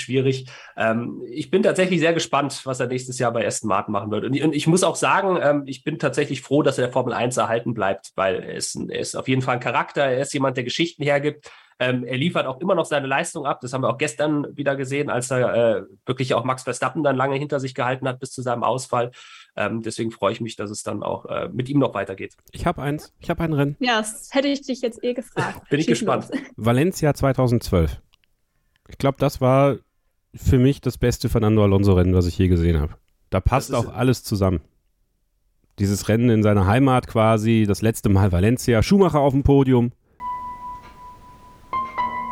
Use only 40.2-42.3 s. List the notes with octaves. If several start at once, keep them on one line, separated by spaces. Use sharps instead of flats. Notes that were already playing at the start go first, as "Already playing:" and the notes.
Already playing: B5
C6
B5